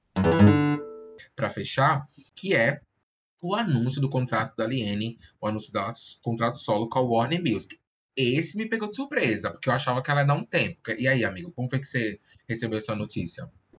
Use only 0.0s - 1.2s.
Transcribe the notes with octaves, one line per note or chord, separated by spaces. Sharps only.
F#2
E2
E3
G#2
D3